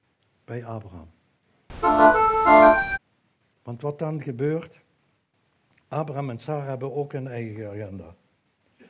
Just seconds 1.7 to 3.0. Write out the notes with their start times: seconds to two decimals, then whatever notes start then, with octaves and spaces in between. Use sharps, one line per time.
1.83 A3 D4 F4 A4
1.99 B4
2.14 A4
2.30 A4
2.45 A3 D4 F4 F5
2.62 G5
2.77 G5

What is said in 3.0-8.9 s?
Want wat dan gebeurt, Abraham en Sarah hebben ook een eigen agenda.